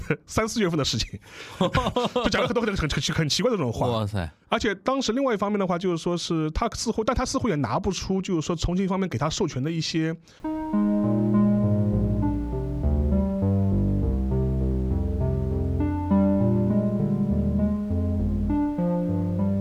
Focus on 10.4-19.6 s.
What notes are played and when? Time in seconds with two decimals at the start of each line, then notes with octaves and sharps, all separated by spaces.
10.44 D#4
10.73 G#3
11.03 A#2
11.34 G#3
11.63 G#2
11.92 A#1
12.22 D4
12.52 C3
12.83 D2
13.12 G3
13.42 G2
13.71 G1
14.02 C2
14.31 C3
14.61 C2
14.90 F2
15.20 C3
15.51 F2
15.80 D4
16.11 G3
16.40 A#2
16.70 G#3
16.99 D3
17.30 D#2
17.59 G#3
17.90 F2
18.19 G1
18.49 D4
18.78 F3
19.09 G2
19.39 G3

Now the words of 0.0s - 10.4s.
三四月份的事情，就讲了很多很很很很奇怪的这种话。哇塞，而且当时另外一方面的话，就是说是他似乎，但他似乎也拿不出，就是说重庆方面给他授权的一些